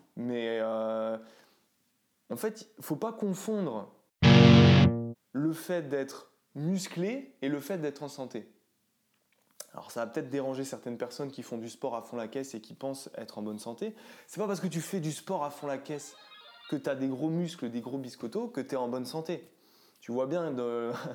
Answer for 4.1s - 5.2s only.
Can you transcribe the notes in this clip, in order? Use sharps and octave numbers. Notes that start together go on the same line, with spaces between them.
F#2 A#2 C#3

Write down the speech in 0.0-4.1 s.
Mais euh, en fait, il faut pas confondre